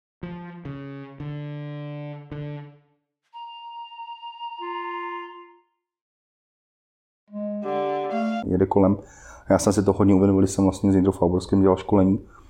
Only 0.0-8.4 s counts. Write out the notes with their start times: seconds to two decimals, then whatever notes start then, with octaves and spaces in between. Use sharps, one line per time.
0.23 F3
0.65 C#3
1.20 D3
2.32 D3
3.33 A#5
4.61 F4
7.30 G#3
7.65 D3 G4
8.12 A3 F5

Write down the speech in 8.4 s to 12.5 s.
jede kolem. A já jsem si to hodně uvědomil, jsem vlastně s Jindrou Fauborskem dělal školení,